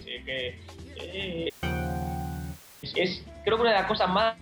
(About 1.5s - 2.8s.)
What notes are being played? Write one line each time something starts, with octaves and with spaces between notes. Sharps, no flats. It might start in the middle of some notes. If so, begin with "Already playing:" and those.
D#2 C#3 F3 F#5 G5